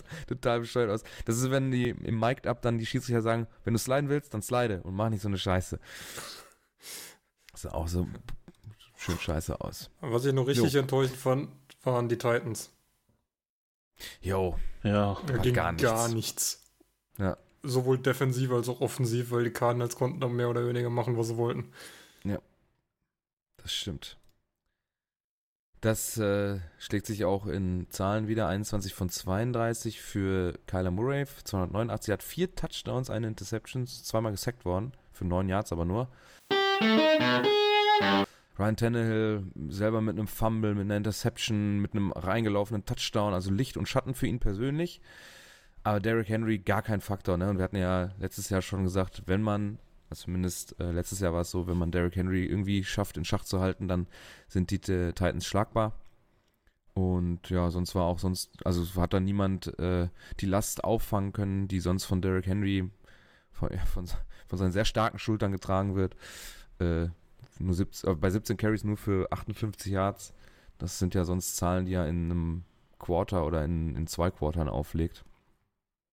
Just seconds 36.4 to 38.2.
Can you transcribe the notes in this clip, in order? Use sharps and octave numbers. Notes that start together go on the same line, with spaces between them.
G4
A3
D#4
B2
G#4
G2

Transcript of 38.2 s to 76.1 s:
Ryan Tannehill selber mit einem Fumble, mit einer Interception, mit einem reingelaufenen Touchdown, also Licht und Schatten für ihn persönlich. Aber Derrick Henry gar kein Faktor, ne? Und wir hatten ja letztes Jahr schon gesagt, wenn man Also zumindest äh, letztes Jahr war es so, wenn man Derrick Henry irgendwie schafft, in Schach zu halten, dann sind die äh, Titans schlagbar. Und ja, sonst war auch sonst, also hat da niemand äh, die Last auffangen können, die sonst von Derrick Henry von, ja, von, von seinen sehr starken Schultern getragen wird. Äh, nur 17, äh, bei 17 Carries nur für 58 Yards. Das sind ja sonst Zahlen, die er in einem Quarter oder in, in zwei Quartern auflegt.